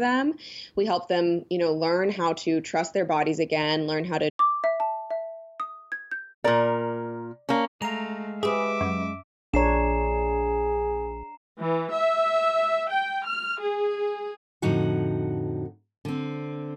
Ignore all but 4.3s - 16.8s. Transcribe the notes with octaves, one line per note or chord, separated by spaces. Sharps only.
D6
E5
A5
E5
D#6
G#6
G6
A#2 A#4 D5
A#3 C#4
G#3 A3 F5 A#5
G4 G#4 B4 E5 D6
F#2
A#1 D4 G#4 C#5 A#5 C7 E7
E3
E5
G5
F6
G#4
F2 A2 D3 D#4 F#4 F#5
D3 C4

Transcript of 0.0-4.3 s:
them. We help them, you know, learn how to trust their bodies again, learn how to